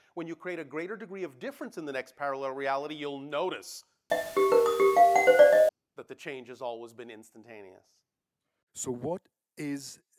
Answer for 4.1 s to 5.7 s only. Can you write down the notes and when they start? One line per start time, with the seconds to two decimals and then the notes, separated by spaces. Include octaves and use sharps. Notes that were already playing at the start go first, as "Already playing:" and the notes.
4.12 E5
4.37 G4
4.52 A#4
4.66 D#6
4.80 G4
4.97 F5
5.16 F#5
5.27 C5
5.39 D5
5.53 D#5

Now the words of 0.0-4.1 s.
When you create a greater degree of difference in the next parallel reality, you'll notice